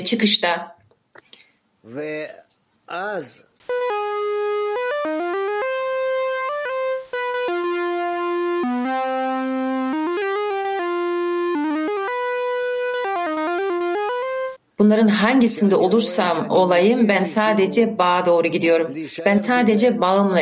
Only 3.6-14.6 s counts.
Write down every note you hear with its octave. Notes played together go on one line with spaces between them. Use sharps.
B4
B4
G#4
B4
D5
D#4
F4
G4
G#4
C5
D5
B4
C5
B4
B4
F4
F4
B3
C4
D#4
F4
G#4
G4
G#4
G4
G4
F4
D4
D#4
D4
D#4
G#4
G4
B4
B4
G4
F4
D#4
D#4
F4
G4
F4
F4
G#4
B4
C5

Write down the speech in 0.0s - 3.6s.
çıkışta. Ve az